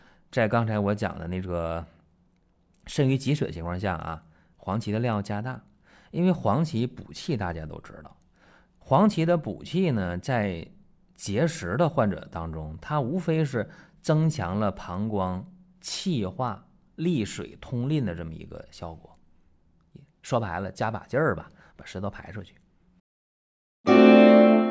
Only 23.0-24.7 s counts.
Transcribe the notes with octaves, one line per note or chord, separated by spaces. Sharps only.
A3 C4 D4 F4 F#4 D5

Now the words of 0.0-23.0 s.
在刚才我讲的那个肾盂积水情况下啊，黄芪的量要加大，因为黄芪补气，大家都知道。黄芪的补气呢，在结石的患者当中，它无非是增强了膀胱气化利水通淋的这么一个效果。说白了，加把劲儿吧，把石头排出去。